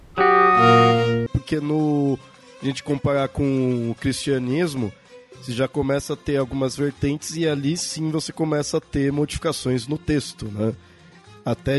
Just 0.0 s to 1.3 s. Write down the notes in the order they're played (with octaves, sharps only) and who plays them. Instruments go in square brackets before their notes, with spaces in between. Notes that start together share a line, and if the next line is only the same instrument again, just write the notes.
[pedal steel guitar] F#3 F#4 [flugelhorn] G4 [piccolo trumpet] D#6
[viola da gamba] A#2 A#4 [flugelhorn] F5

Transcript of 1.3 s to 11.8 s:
porque no a gente comparar com o cristianismo, você já começa a ter algumas vertentes e ali sim você começa a ter modificações no texto, né? até